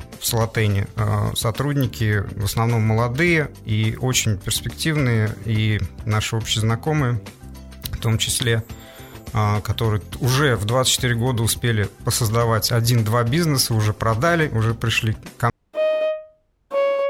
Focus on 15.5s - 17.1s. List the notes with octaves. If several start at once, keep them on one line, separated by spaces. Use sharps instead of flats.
D#5
C#5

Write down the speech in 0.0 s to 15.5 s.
Салатене сотрудники, в основном молодые и очень перспективные, и наши общие знакомые– том числе, а, которые уже в 24 года успели посоздавать один-два бизнеса, уже продали, уже пришли ко